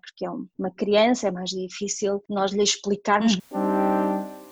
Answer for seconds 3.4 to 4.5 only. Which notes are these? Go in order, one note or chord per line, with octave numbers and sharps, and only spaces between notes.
G3 C4 D4 D#4 G4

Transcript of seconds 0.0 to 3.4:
Porque é uma criança, é mais difícil nós lhe explicarmos uhum.